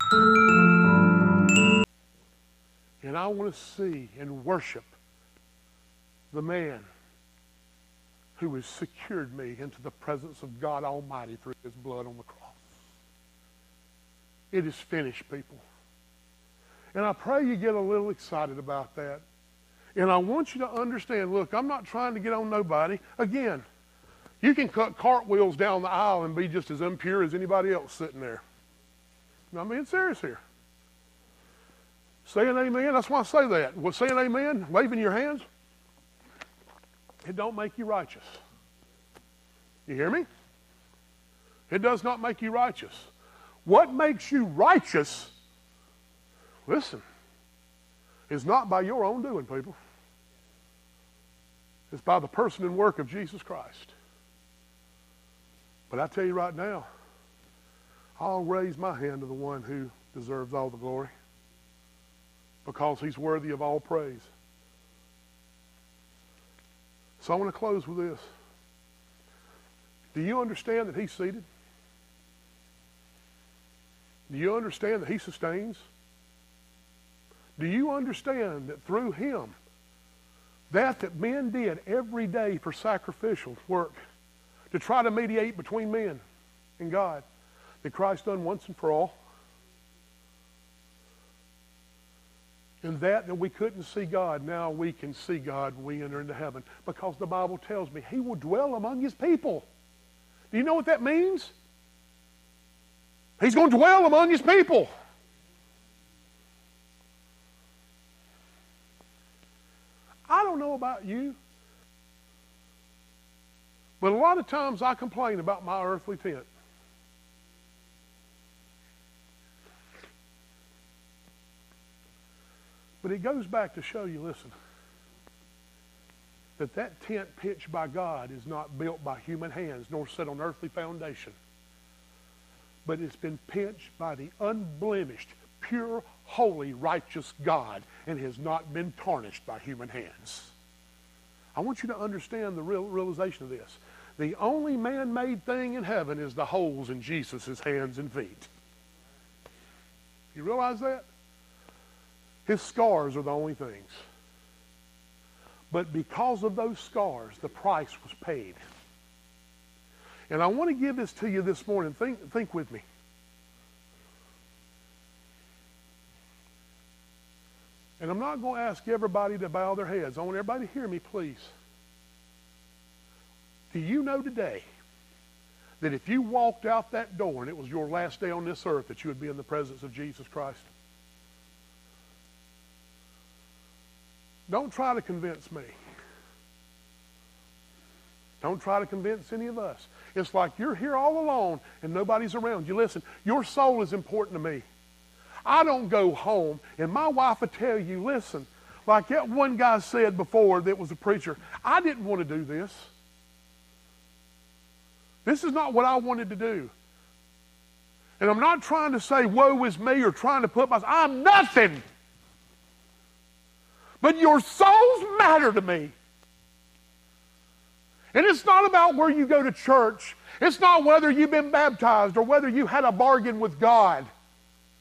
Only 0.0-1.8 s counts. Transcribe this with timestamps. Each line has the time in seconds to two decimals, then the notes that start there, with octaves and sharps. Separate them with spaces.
0.01 E6
0.11 A3 F6
0.35 D7
0.48 F3 E7
0.84 G2
1.21 G2
1.49 E7
1.56 A3 F7